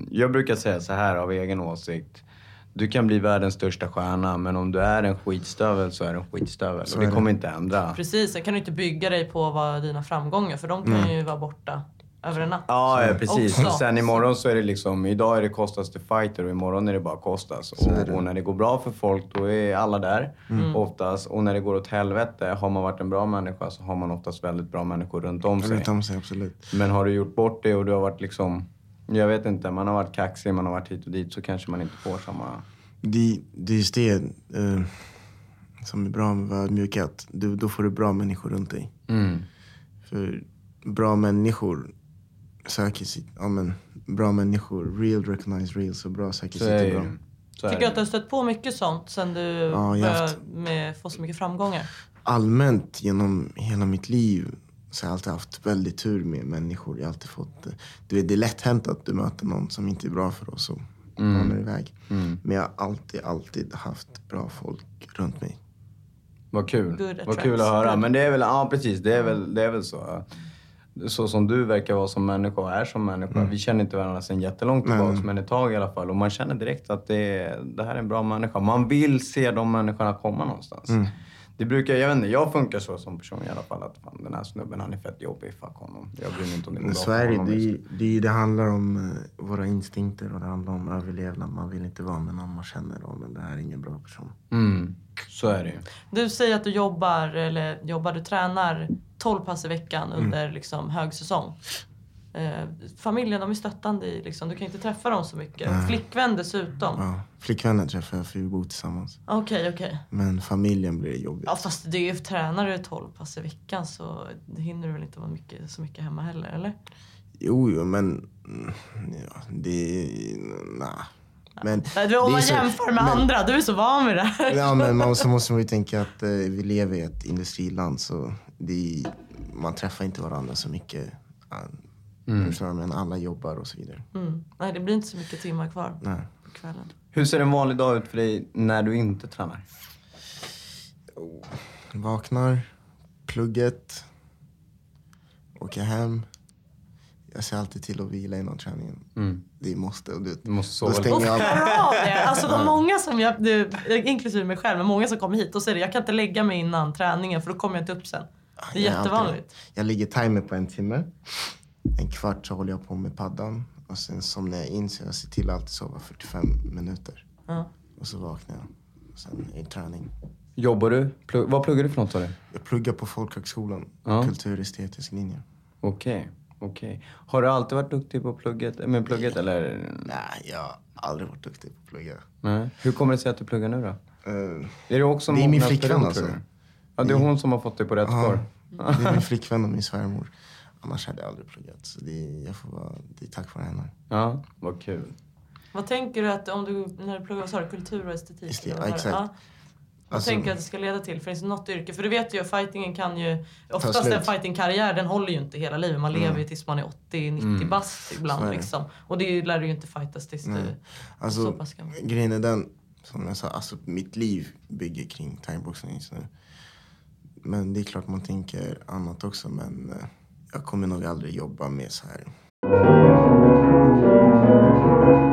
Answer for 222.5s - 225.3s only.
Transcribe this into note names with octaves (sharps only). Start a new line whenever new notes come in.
G2 B4
A#4
D#3 A#3 G4
B4
C#2 C#5
B2 A#3
C#2 B4
C#3 E3
B2
G3 A#3
A#2
G#3 B3
C#2
C#3 E3 A#3
C#2 B4